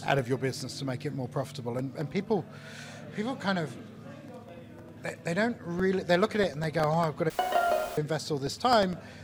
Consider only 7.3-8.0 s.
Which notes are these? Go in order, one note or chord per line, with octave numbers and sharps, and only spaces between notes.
F#5
D#5
F5
D#5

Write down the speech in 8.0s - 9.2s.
invest all this time.